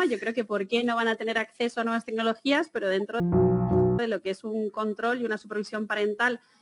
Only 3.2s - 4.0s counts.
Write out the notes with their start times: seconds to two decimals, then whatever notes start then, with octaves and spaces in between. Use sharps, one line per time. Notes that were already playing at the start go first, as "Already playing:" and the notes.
Already playing: F3
3.32 B1
3.71 B1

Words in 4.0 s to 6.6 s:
de lo que es un control y una supervisión parental